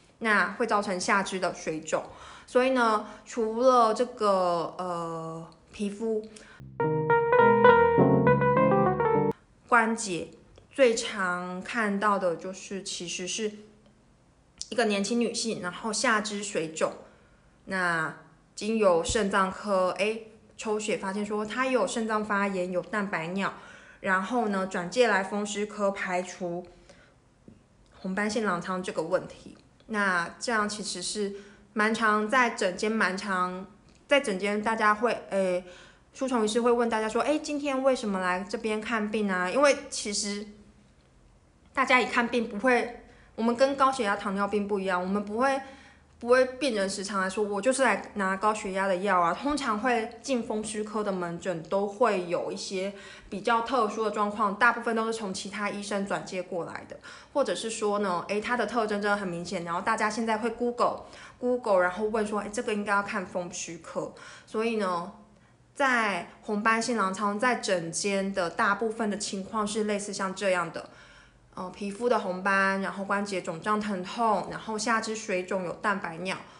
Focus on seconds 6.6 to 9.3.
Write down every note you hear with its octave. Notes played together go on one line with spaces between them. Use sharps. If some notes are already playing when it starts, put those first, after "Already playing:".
Already playing: C2
C3 D#3 A#4
C#2 A#4
B4
B2 G#3 A#4
B4
E2 A#4
C#3 F#3 A3 C4
C#2 B4
B4
C#3 E3 G#3 C5
G4
D2 F#4
A#4
A4
D3 G3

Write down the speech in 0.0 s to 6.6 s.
那会造成下肢的水肿。所以呢，除了这个呃皮肤